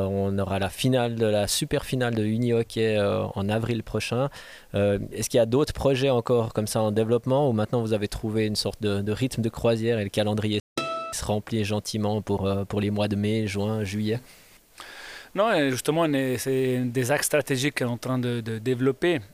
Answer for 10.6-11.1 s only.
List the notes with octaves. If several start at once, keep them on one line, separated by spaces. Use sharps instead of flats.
E5